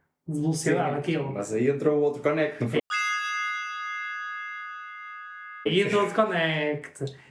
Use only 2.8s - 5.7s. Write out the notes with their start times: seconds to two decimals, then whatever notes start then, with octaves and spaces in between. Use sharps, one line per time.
2.90 D#6 F#6 G#6 C7 E7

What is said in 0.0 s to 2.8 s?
de velocidade aquilo. mas aí entrou o outro connect, não foi?